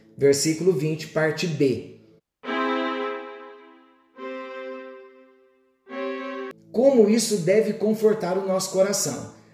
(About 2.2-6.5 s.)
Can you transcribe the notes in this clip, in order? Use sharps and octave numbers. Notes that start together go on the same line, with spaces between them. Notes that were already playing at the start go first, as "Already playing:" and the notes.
C4 E4 G#4
C4 G4 C5
C4 G4 C#5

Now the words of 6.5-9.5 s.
Como isso deve confortar o nosso coração?